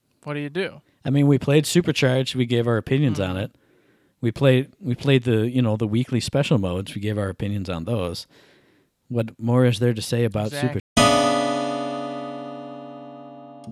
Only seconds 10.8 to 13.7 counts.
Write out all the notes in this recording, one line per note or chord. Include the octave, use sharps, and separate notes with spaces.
C#3 B3 D4 D#5 E5 B5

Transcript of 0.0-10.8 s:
what do you do? I mean, we played Supercharged. We gave our opinions on Mm-hmm. it. We played we played the you know the weekly special modes. We gave our opinions on those. What more is there to say about Exactly.